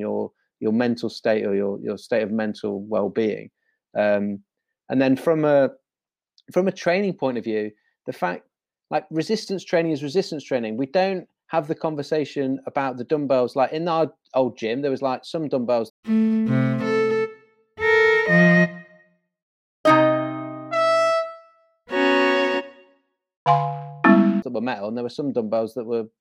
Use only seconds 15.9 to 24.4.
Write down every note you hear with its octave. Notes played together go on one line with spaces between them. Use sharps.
A3
C3
A4
A4 A#4
F3 D#5
C3 D#4 D#5
E5
B3 C#4 F#4 C#5 A#5
D3 F5 G#5 C6
G3 G#3 B3 C#4 E4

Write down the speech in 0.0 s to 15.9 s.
your your mental state or your your state of mental well-being. Um, and then from a from a training point of view, the fact like resistance training is resistance training. We don't have the conversation about the dumbbells. Like in our old gym, there was like some dumbbells